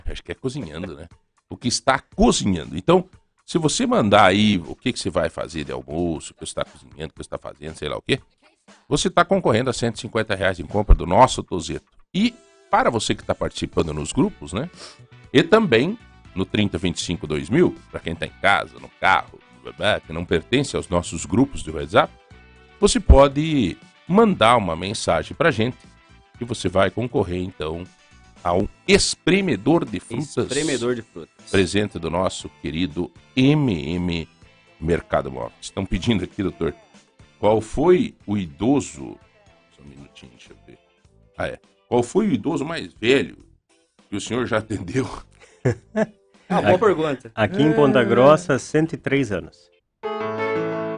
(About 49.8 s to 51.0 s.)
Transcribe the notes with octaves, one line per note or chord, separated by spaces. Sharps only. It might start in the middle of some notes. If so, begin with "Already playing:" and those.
A3 G#4
A2
C#4 A4
E3
A3